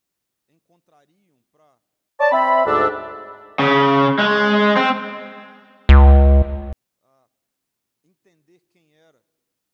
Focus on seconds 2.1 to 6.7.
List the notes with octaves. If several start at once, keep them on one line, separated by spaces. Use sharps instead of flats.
C#5 D5 A5
C4 E5 B5
D2 G#2 D4 E6
C#3
G#3
C4
C#2